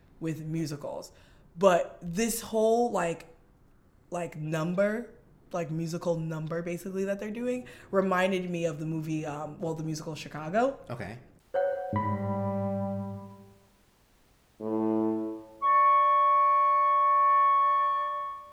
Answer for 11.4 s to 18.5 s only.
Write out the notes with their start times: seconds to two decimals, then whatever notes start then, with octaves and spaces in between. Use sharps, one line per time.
11.54 C5 C#5 F#5
11.93 G#2 G3 B5
14.61 A2
15.62 D5 C#6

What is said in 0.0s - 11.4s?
with musicals, but this whole like like number, like musical number, basically that they're doing, reminded me of the movie, um, well, the musical Chicago. Okay.